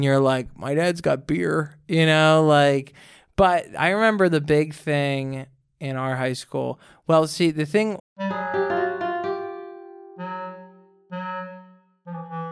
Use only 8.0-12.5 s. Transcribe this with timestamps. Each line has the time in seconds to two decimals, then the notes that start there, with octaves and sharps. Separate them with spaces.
8.19 G3
8.30 F#3 G#4
8.54 G4
8.70 F4
8.77 F#4
9.01 F4
9.24 G4
10.19 F#3
11.12 F#3
12.07 F3
12.13 E3
12.28 E3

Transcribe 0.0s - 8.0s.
you're like, my dad's got beer. You know, like. But I remember the big thing in our high school. Well, see, the thing